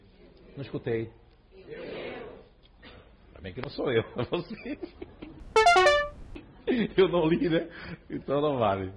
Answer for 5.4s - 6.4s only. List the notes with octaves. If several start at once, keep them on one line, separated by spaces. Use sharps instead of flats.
A4
F5
F#4
D5